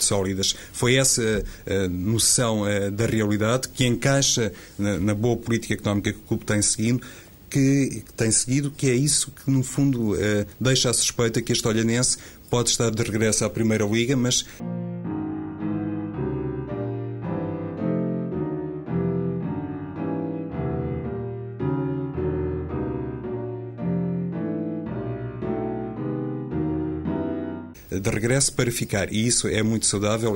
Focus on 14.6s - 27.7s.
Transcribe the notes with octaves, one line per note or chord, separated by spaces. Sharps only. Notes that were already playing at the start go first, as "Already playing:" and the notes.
Already playing: A#2 F3 A#3
G#1 F#2 D#3 G#3
G#1 G#2 E3 G#3
C#2 C3 D#3 F#3
A#2 G3 A#3 D4
G#1 G2 E3 G3 C4
C3 F3 A3 C4 D#4
D#2 D3 F#3 A#3 D#4
F2 C3 E3 G3 A#3
G#1 F#2 D3
G#2 E3 G3 A#3 C#4
E1 D2 C3 E3
A#2 G3 A#3
D#2 C#3 F#3
E1 D#2 D3 F#3
C#2 B2 G3 A#3 D#4
A#2 F#3 A#3 D4 F#4
F2 C3 F3 A#3 D4
G#2 E3 A3 D4
B1 A#2 G3
B1 A2 F#3 A3 D4
C3 D#3 G#3 B3
E1 D#2 D#3 F#3 A#3
F#2 D#3 G3 B3 E4